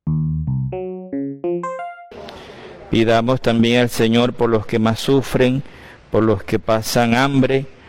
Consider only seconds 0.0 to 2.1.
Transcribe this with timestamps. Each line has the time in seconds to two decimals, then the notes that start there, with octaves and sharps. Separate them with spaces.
0.07 D#2
0.47 C2
0.72 F#3
1.13 C#3
1.44 F3
1.63 C5
1.79 F5